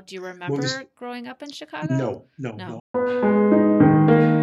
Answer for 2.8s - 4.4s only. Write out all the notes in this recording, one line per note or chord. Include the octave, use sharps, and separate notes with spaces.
B3
G#3
D#4
D#3
A#3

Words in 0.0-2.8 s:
Do you remember well, this, growing up in Chicago? No, no, no, no.